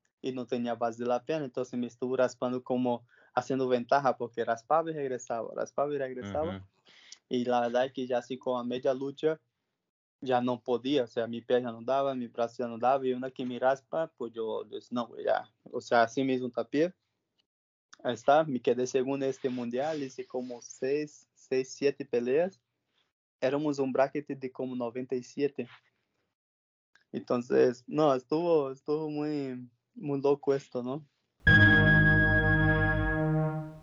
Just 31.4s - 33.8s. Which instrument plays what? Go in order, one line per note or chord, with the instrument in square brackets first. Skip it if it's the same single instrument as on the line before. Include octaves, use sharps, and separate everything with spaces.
[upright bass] G#1 G2 [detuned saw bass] D#3 [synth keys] G#6